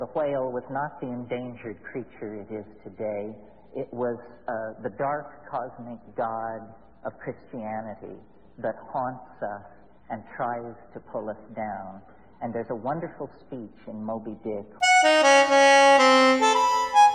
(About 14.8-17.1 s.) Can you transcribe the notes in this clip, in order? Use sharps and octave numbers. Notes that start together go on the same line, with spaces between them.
F#5
D#4
C#4
C#4
C4
A4
B5
G#5